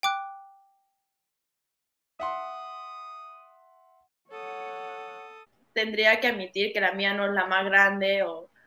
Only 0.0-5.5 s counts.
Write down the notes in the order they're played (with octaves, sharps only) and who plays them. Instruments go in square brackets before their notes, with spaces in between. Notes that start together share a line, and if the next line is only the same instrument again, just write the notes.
[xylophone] G5 D6 F#6
[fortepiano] E5 F#5 C6 [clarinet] D#6
[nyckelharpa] A4 D#6 [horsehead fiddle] C#5 F#5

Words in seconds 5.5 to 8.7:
tendría que admitir que la mía no es la más grande o,